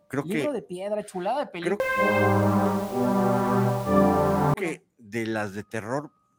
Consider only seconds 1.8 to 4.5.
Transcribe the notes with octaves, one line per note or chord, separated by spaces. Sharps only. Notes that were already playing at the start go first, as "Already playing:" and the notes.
Already playing: C5
G#2 G3
B2 G3
F2 D3 G3 D5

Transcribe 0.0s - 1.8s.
Creo libro que, de piedra, chulada de película.